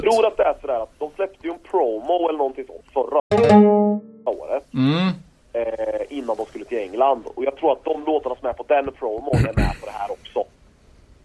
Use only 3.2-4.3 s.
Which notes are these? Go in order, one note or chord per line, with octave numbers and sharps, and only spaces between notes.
G#3
A#3
D3
G#3